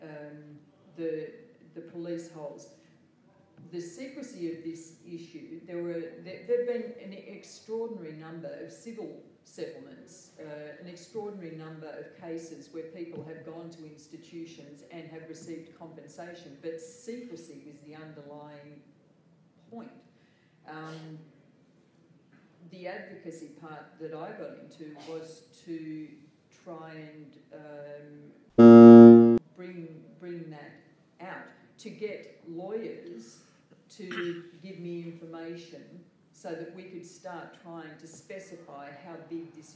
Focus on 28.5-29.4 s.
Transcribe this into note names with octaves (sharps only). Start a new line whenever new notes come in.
A#2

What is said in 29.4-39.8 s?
bring bring that out to get lawyers to give me information so that we could start trying to specify how big this